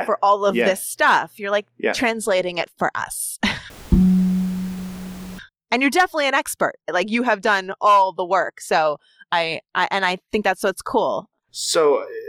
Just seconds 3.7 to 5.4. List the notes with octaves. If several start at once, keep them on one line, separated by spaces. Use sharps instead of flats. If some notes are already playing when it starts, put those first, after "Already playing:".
F#3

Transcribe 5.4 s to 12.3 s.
and you're definitely an expert. Like you have done all the work. So I, I and I think that's what's cool. So, uh,